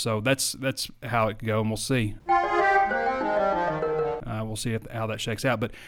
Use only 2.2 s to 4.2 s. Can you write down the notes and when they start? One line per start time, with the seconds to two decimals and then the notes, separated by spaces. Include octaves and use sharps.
2.29 F4 G5
2.43 G#4 D5
2.51 F4
2.59 G4 D#5
2.74 G5
2.86 G#3
2.90 A#3 C5
3.06 C4 G5
3.21 G#3 D#4
3.36 G3 D#5
3.52 F3 D#4
3.67 D#3 D#5
3.82 D#3 A#4
3.98 D3 A#4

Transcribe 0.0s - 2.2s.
So that's that's how it could go, and we'll see.